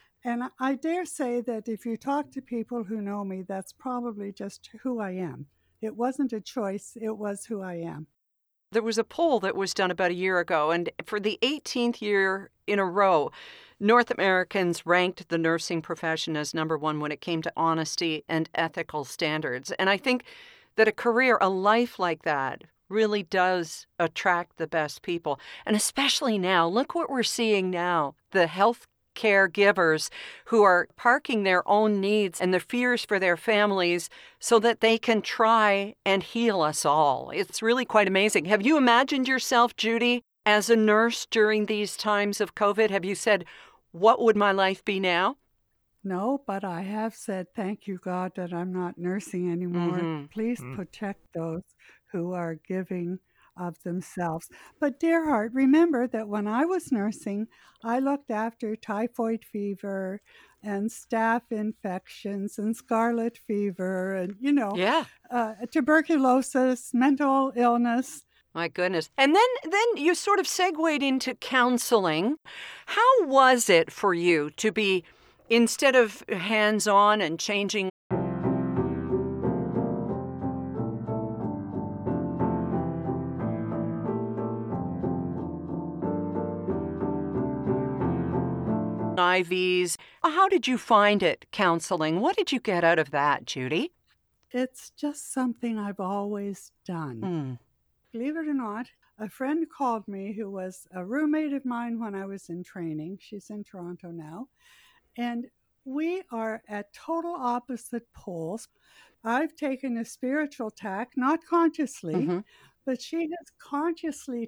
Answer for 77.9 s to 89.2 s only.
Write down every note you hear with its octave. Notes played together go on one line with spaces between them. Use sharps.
C2 C3 F3 C4
C2 C3 F3 C4
E2 C3 G3
E2 C3 G3
E1 D2 C3 F3 A#3
E1 D2 C3 F3 A#3
F2 C3 G3 C4
F2 C3 G3 C4
C2 A#2 A3 E4 A4
C2 A#2 A3 E4 A4
A1 G2 D3
A1 G2 D3
E2 C3 F3 A3 D4
E2 C3 F3 A3 D4
F2 C3 E3
F2 C3 E3
A#1 A2 E3
A#1 A2 E3
A#2 A3 E4 G4
A#2 A3 E4 G4
G1 F2 C3 F3
G1 F2 C3 F3
E2 D3 F3
E2 D3 F3
G2 F3 A#3 D4 A4
G2 F3 A#3 D4 A4
E2 D3 G3
E2 D3 G3
D2 C3 G3 D4
D2 C3 G3 D4
F1 E2 C3 F3
F1 E2 C3 F3
A2 F3 A3 D4
A2 F3 A3 D4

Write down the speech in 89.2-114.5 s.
IVs, how did you find it counseling? What did you get out of that, Judy? It's just something I've always done. Mm. Believe it or not, a friend called me who was a roommate of mine when I was in training. She's in Toronto now. And we are at total opposite poles. I've taken a spiritual tack, not consciously, mm-hmm but she has consciously